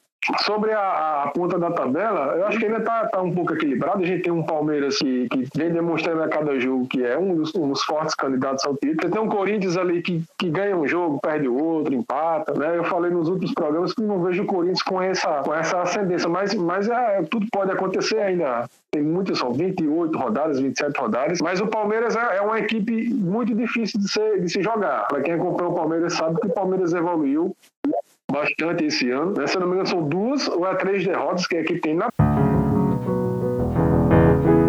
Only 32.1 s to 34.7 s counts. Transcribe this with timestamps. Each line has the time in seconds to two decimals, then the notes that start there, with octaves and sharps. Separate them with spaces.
32.19 D2
32.37 C#3 F#3
32.54 D2
32.71 C#3 F#3
32.89 B2
33.06 F#3 B3 F#4 B4
33.24 B2
33.41 F#3 B3 F#4 B4
33.59 E1
33.76 E2 C#3 G#3
33.93 E1
34.11 E2 C#3 G#3
34.28 C#3
34.45 E3 B3 E4 G#4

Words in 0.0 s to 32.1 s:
Sobre a, a, ponta da tabela, eu acho que ainda está tá um pouco equilibrado. A gente tem um Palmeiras que, que vem demonstrando a cada jogo que é um dos, um dos fortes candidatos ao título. Tem um Corinthians ali que, que ganha um jogo, perde outro, empata. Né? Eu falei nos últimos programas que não vejo o Corinthians com essa, com essa ascendência, mas, mas é, tudo pode acontecer ainda. Tem muitas, são 28 rodadas, 27 rodadas, mas o Palmeiras é, é uma equipe muito difícil de, ser, de se jogar. Para quem acompanha o Palmeiras sabe que o Palmeiras evoluiu bastante esse ano. Né? Se não me engano, são duas ou é três derrotas que a equipe tem na